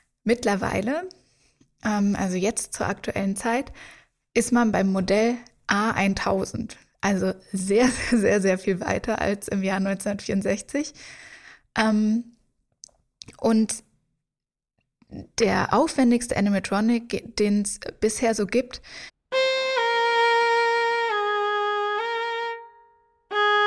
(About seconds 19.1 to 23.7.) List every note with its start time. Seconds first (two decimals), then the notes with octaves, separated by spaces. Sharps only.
19.33 C5
19.77 A#4
21.09 G#4
21.98 A#4
23.32 G#4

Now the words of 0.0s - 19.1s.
Mittlerweile, ähm, also jetzt zur aktuellen Zeit, ist man beim Modell A1000. Also sehr, sehr, sehr, sehr viel weiter als im Jahr 1964. Ähm, und der aufwendigste Animatronic, den es bisher so gibt,